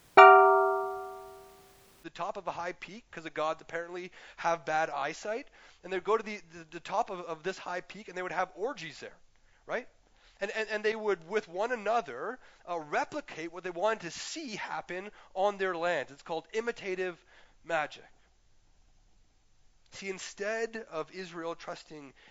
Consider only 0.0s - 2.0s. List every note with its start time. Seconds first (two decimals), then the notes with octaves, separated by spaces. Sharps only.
0.17 G4 E5 F#5 A#5 D6 F6